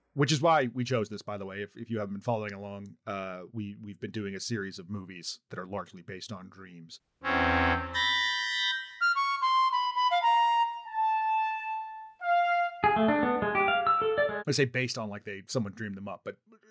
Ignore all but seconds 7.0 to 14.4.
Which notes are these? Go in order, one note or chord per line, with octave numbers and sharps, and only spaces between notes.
E2 C4 C#4
B5 G6 A6 A#6
F6
C#6
C6
B5
B5
F5
A#5
A5
F5
G#4
A3
D4
B3
G#3
G4
F5
E6
A4
D5
G#3